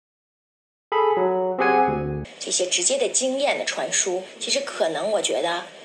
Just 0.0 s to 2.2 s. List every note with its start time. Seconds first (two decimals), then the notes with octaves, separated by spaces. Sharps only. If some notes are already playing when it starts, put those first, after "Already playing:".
0.92 G#4 A4 B5
1.17 F#3
1.59 C4 G4 G#4 F#5 G#5
1.88 D2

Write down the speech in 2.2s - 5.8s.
这些直接的经验的传输，其实可能我觉得